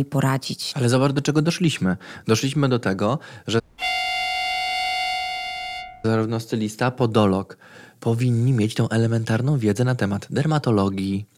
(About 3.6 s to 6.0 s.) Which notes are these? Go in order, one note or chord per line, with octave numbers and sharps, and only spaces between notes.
F5 F#5